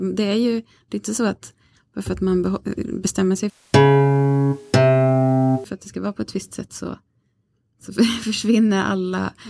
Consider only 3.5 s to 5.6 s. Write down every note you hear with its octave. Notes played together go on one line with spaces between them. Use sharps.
C#3
C3